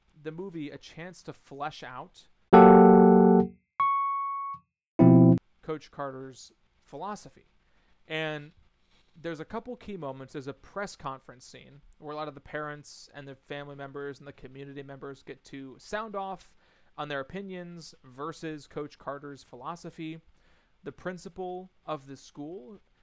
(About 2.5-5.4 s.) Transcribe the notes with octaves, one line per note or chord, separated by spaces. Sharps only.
F#3 A#3 G4 A4 F#5
C#6
B2 F3 C4 E4